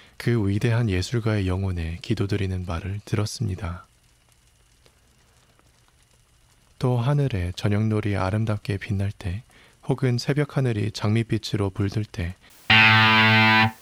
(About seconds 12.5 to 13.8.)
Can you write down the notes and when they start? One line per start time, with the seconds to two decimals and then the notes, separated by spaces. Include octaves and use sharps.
12.70 A2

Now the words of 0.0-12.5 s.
그 위대한 예술가의 영혼에 기도드리는 말을 들었습니다. 또 하늘에 저녁놀이 아름답게 빛날 때 혹은 새벽 하늘이 장밋빛으로 물들 때